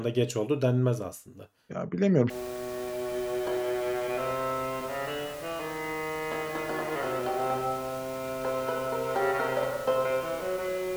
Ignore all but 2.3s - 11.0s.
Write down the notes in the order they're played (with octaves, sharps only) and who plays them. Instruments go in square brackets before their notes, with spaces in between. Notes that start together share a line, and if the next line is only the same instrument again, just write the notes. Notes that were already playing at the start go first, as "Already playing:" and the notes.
Already playing: [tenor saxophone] B2
[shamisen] E4
[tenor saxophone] B2
C3
C3
C#3
D3
E3
D#3
[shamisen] E4
E4
F#4
F4
[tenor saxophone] C#3
[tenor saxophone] C3 [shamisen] F#4
[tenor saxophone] B2
[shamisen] G4
[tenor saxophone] C3
[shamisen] G4
[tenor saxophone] C3
[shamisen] C5
B4
A#4
[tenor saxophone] C#3 [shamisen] G4
[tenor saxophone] C#3
[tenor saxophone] C3 [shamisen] A#4
[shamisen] D5
C#5
[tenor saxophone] C3 [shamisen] C5
[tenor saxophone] C3
E3
F#3
F#3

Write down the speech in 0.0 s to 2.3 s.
anda geç oldu denmez aslında. Ya bilemiyorum.